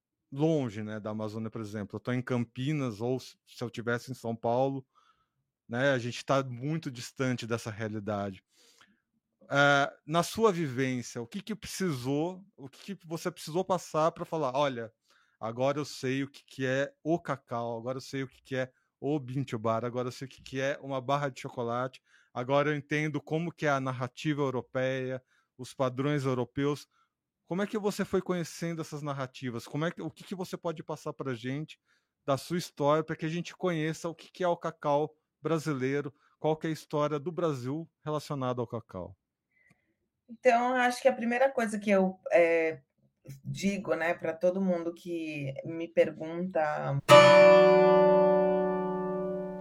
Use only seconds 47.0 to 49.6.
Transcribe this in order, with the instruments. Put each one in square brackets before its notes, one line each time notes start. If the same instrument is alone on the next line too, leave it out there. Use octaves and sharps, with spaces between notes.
[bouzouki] E3 F#3 D4 D5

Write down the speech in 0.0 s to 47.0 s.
longe né, da Amazônia, por exemplo. Eu estou em Campinas, ou se eu estivesse em São Paulo, né? A gente está muito distante dessa realidade. Uh, na sua vivência, o que, que precisou, o que, que você precisou passar para falar, olha, agora eu sei o que, que é o cacau, agora eu sei o que, que é o bintubar, agora eu sei o que, que é uma barra de chocolate, agora eu entendo como que é a narrativa europeia, os padrões europeus. Como é que você foi conhecendo essas narrativas? Como é que, o que, que você pode passar para gente da sua história para que a gente conheça o que, que é o cacau brasileiro, qual que é a história do Brasil relacionada ao cacau? Então, acho que a primeira coisa que eu é, digo, né, para todo mundo que me pergunta,